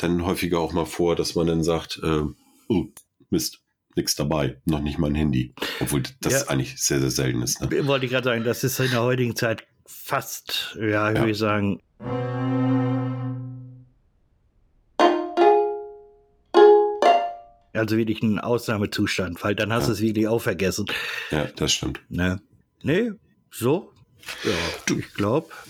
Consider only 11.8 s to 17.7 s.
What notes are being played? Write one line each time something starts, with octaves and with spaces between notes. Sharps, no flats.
B2 C4
D#4 F4
F4 G#4
F4 G#4
D5 F5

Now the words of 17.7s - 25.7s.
also wirklich ein Ausnahmezustand, weil dann hast ja. du es wirklich auch vergessen. Ja, das stimmt. Ne? Nee, so. Ja, du, ich glaube,